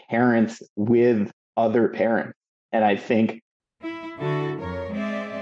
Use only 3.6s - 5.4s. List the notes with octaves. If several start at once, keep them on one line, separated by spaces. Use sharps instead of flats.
E4
D3 E4 F#4 A4
F2 A#4 C#5
G#3 C4 D5 E5